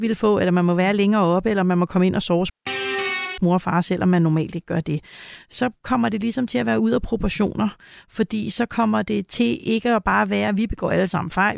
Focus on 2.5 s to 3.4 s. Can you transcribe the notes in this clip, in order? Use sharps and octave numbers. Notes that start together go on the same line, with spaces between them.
C4 G4
F#4